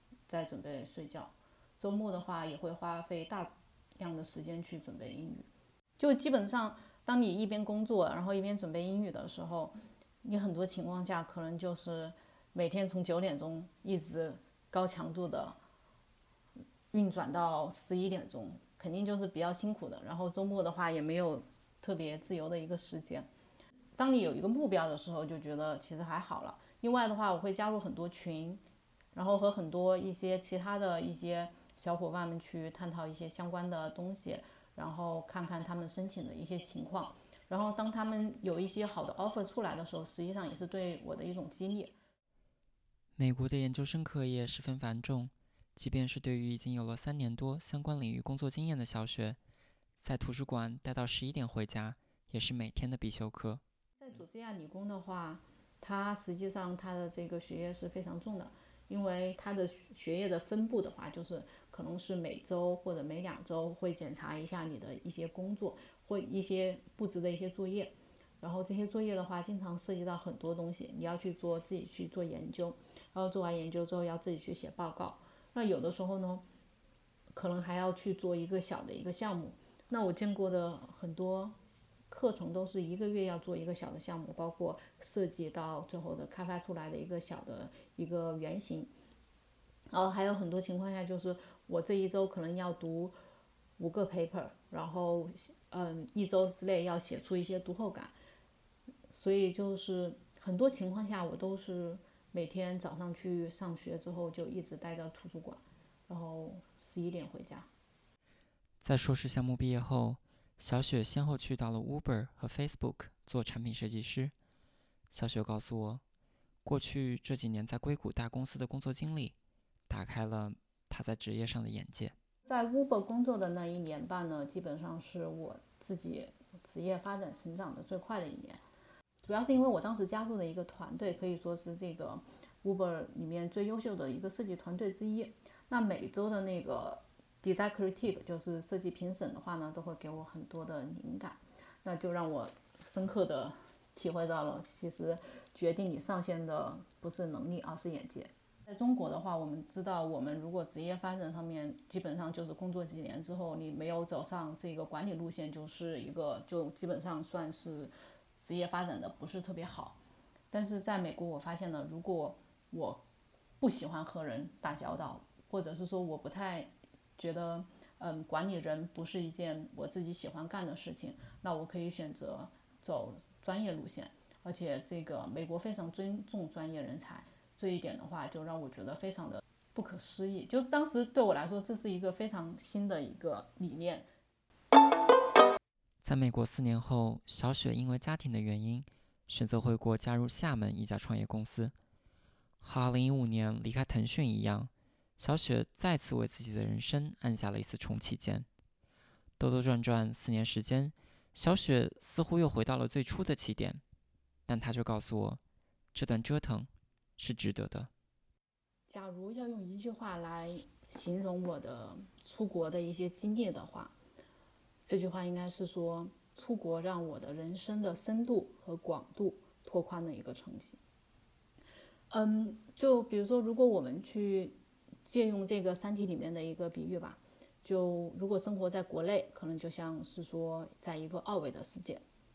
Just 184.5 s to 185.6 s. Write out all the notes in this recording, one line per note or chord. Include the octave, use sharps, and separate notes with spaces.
C#4 F5 A5
E3
B4 C5
G3 B3 D#5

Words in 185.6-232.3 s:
在美国四年后，小雪因为家庭的原因，选择回国加入厦门一家创业公司。和2015年离开腾讯一样，小雪再次为自己的人生按下了一次重启键。兜兜转转四年时间，小雪似乎又回到了最初的起点。但她就告诉我，这段折腾是值得的。假如要用一句话来形容我的出国的一些经历的话，这句话应该是说，出国让我的人生的深度和广度拓宽了一个层级。嗯，就比如说，如果我们去借用这个《三体》里面的一个比喻吧，就如果生活在国内，可能就像是说在一个二维的世界，